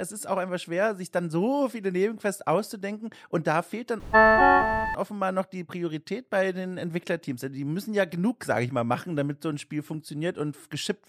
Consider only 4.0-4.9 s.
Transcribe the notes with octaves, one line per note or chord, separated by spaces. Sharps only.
A3 A5
C#4 F#4
A3